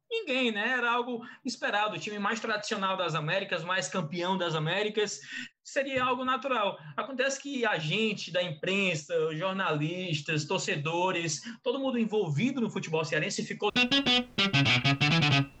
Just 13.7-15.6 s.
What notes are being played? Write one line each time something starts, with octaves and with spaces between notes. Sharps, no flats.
B3
C#4
B3
G3
C#3
A2
B2
C#3
D3
E3
D3
C#3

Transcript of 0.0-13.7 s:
Ninguém, né? Era algo esperado. O time mais tradicional das Américas, mais campeão das Américas, seria algo natural. Acontece que a gente da imprensa, jornalistas, torcedores, todo mundo envolvido no futebol cearense ficou